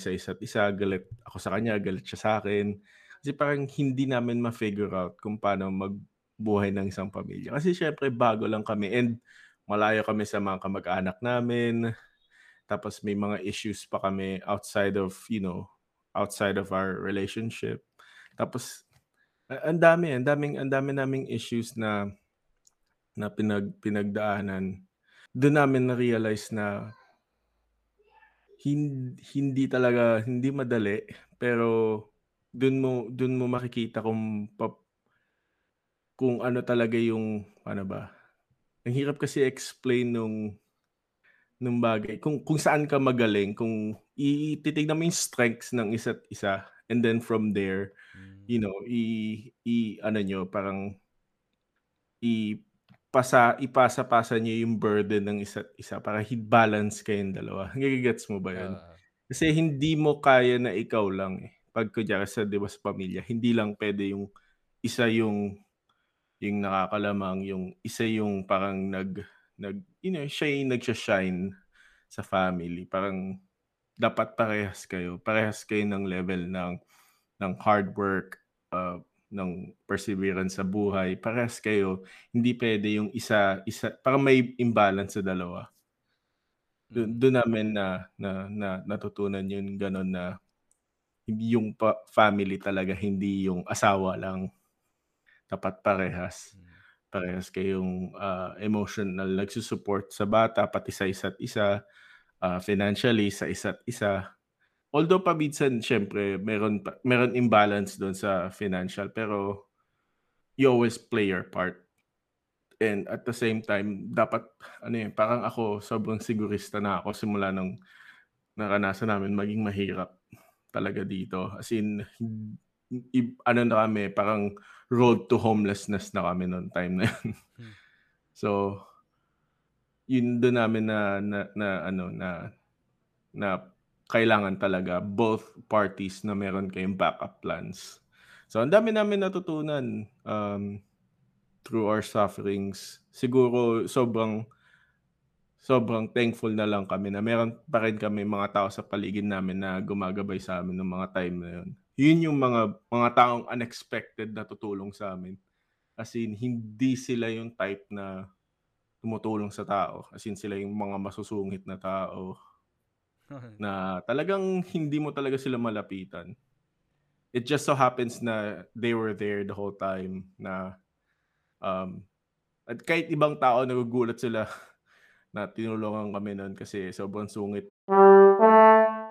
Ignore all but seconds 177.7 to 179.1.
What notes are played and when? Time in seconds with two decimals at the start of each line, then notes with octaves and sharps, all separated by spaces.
177.90 G3
178.40 A3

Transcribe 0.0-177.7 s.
sa isa't isa, galit ako sa kanya, galit siya sa akin. Kasi parang hindi namin ma-figure out kung paano magbuhay ng isang pamilya. Kasi syempre bago lang kami and malayo kami sa mga kamag-anak namin. Tapos may mga issues pa kami outside of, you know, outside of our relationship. Tapos ang dami, ang daming ang dami naming issues na na pinag pinagdaanan. Doon namin na-realize na hindi, hindi talaga hindi madali pero doon mo doon mo makikita kung pa, kung ano talaga yung ano ba. Ang hirap kasi explain nung nung bagay. Kung kung saan ka magaling, kung ititignan mo yung strengths ng isa't isa and then from there you know, i, i ano nyo, parang ipasa, ipasa-pasa nyo yung burden ng isa't isa para balance kayong dalawa. Nagigets mo ba yun? Ah, Kasi hindi mo kaya na ikaw lang eh. Pag kunyari sa, di ba, sa pamilya, hindi lang pwede yung isa yung yung nakakalamang, yung isa yung parang nag, nag you know, siya yung nagsha-shine sa family. Parang dapat parehas kayo. Parehas kayo ng level ng ng hard work, uh, ng perseverance sa buhay. Parehas kayo. Hindi pwede yung isa, isa parang may imbalance sa dalawa. Doon, mm. doon namin na, na, na natutunan yun ganun na hindi yung pa- family talaga, hindi yung asawa lang. Dapat parehas. Mm. Parehas kayong uh, emotional nagsusupport sa bata, pati sa isa't isa, uh, financially sa isa't isa. Although paminsan, syempre, meron, meron imbalance doon sa financial, pero you always play your part. and at the same time dapat ano yun, parang ako sobrang sigurista na ako simula nung naranasan namin maging mahirap talaga dito. As in, i- ano na kami, parang road to homelessness na kami noon time na yun. Hmm. So, yun doon namin na, na, na ano na na kailangan talaga both parties na meron kayong backup plans. So, ang dami namin natutunan um, through our sufferings. Siguro sobrang sobrang thankful na lang kami na meron pa rin kami mga tao sa paligid namin na gumagabay sa amin ng mga time na yun. Yun yung mga mga taong unexpected na tutulong sa amin. As in, hindi sila yung type na tumutulong sa tao. As in, sila yung mga masusungit na tao na talagang hindi mo talaga sila malapitan. It just so happens na they were there the whole time na um, at kahit ibang tao nagugulat sila na tinulungan kami noon kasi sobrang sungit